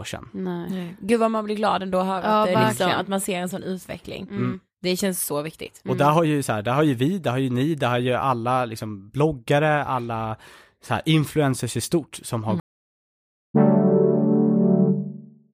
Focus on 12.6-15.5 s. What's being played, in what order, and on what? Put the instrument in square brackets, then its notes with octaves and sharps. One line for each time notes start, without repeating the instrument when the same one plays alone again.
[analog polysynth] D3 F#3 G3 A3